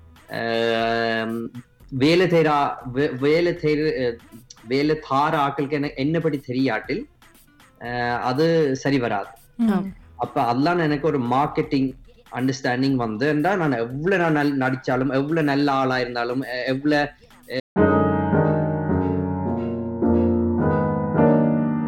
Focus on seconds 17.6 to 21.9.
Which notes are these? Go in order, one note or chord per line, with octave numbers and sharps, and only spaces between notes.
F#2 D3 G#3 D#4
D#3 G#3 D4 F#4
F#2 D3 F#3
B2 A#3 F4
F2 F3 A#3 D4
G#2 D#3 G#3 B3
D#3 F#3 A#3 D4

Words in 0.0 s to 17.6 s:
ஆம், வேலை தேரா வேலை தேர் வேலை தார ஆக்களுக்கு என்ன என்ன படி தெரியாட்டில் அது சரி வராது. அப்ப அதெல்லாம் எனக்கு ஒரு மார்க்கெட்டிங் அண்டர்ஸ்டாண்டிங் வந்து நான் எவ்வளவு நான் நடிச்சாலும் எவ்வளவு நல்ல ஆளா இருந்தாலும் எவ்வளவு